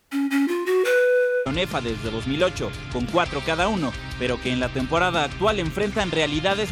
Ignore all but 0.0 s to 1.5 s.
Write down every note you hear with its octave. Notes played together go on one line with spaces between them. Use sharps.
C#4
C#4
F4
F#4
B4